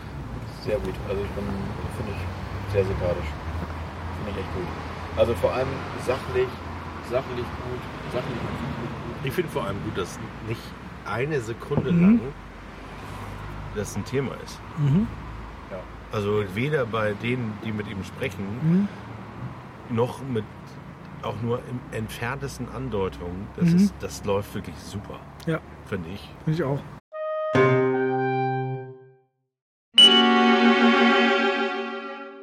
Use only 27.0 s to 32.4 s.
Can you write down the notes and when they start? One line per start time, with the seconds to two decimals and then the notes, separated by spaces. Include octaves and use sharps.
27.14 D#5
27.55 C3
27.94 G5
29.98 A#3 C#4 F#4 G4 F#7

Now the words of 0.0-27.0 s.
Sehr gut. Also ich bin, finde ich sehr sympathisch. Finde ich echt gut. Also vor allem sachlich, sachlich gut, sachlich gut. Ich finde vor allem gut, dass nicht eine Sekunde Mhm. lang das ein Thema ist. Mhm. Also weder bei denen, die mit ihm sprechen, Mhm. noch mit auch nur im entferntesten Andeutungen. Das, Mhm. ist, das läuft wirklich super, Ja, finde ich. finde ich auch.